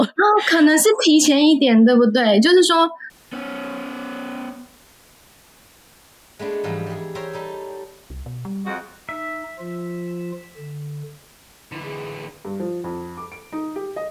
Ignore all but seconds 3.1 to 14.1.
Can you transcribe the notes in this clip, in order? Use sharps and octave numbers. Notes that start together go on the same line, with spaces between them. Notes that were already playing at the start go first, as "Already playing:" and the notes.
B3 C#4
G#3 A3 B3 D4
G#2 E3 F3 G3 G#3
G3 G#4
A#4 C5 C#5 E5 G5 A#5
G3 D#4 A4
C2
B2
G3
F2 G#3 F#4
D#4 E5
F3 F4
D3
D3 E3 E4
G#4
G2
F3
F2
D6
D7
D#4
G4
D#5